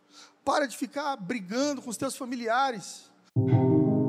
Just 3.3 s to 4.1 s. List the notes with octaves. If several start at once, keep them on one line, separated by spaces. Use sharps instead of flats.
C3
C3
D#3
G#3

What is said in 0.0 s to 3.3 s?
Para de ficar brigando com os teus familiares.